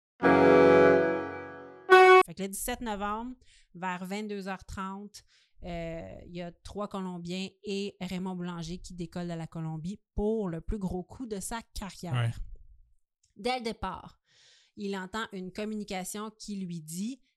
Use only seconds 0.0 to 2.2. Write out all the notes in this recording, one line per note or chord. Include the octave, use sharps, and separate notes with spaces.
F#2 C#3 E3 A#3
F#4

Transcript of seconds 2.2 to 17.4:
Fait que le 17 novembre, vers 22h30, euh, il y a trois Colombiens et Raymond Boulanger qui décollent de la Colombie pour le plus gros coup de sa carrière. Ouais. Dès le départ, il entend une communication qui lui dit